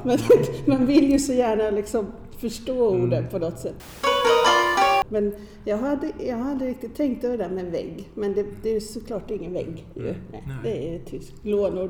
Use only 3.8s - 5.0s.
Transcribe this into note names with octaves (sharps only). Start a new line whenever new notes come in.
B4 C#5
A#4 B4 D#5
F4 D5 B5
G4 C#5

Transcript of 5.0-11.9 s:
Men jag hade, jag hade riktigt tänkt över det där med vägg. Men det, det är ju såklart ingen vägg ju. Nej, Nej. Det är ett tyskt lånord.